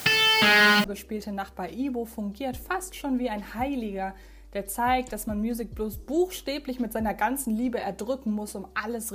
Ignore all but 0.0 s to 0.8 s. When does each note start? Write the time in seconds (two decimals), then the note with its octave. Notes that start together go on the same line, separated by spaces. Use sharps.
0.07 A4
0.42 G#3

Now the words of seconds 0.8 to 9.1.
gespielte Nachbar Ibo fungiert fast schon wie ein Heiliger, der zeigt, dass man Music bloß buchstäblich mit seiner ganzen Liebe erdrücken muss, um alles